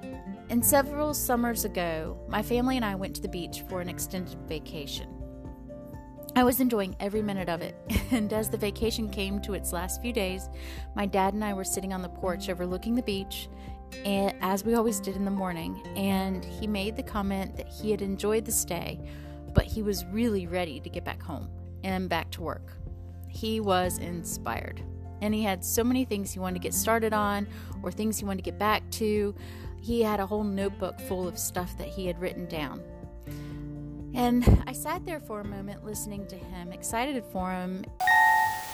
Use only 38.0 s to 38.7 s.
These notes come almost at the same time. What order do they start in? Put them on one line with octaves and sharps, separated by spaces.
F#5 G#5 A#6 A5